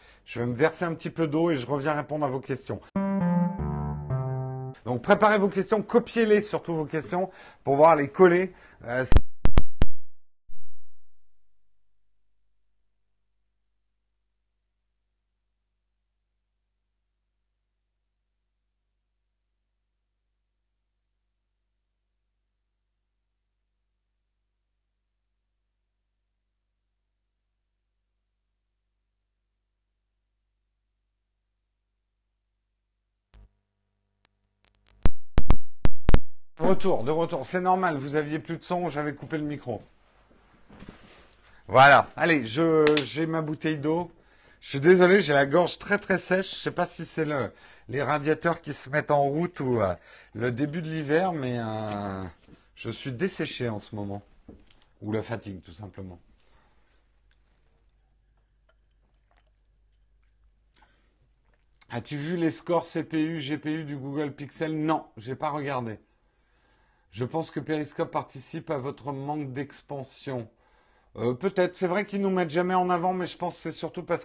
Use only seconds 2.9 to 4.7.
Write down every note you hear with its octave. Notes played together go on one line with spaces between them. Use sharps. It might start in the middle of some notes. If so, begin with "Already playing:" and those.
G3
F3
D2
C3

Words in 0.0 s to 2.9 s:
je vais me verser un petit peu d'eau et je reviens répondre à vos questions.